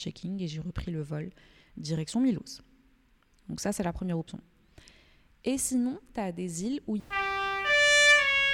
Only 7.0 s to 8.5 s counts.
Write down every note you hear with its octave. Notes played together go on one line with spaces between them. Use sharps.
G4
D5
C#5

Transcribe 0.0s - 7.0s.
checking et j'ai repris le vol direction Milos. Donc ça, c'est la première option. Et sinon, tu as des îles où il